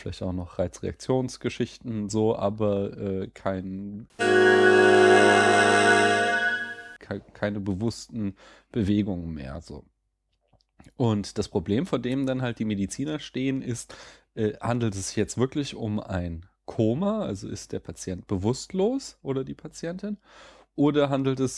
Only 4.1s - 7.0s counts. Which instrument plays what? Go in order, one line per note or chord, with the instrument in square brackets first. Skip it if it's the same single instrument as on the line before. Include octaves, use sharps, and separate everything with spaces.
[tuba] G#2 [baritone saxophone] A#3 [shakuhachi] F#4 [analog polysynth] F#6 G#6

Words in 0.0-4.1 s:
vielleicht auch noch Reizreaktionsgeschichten, so, aber äh, kein,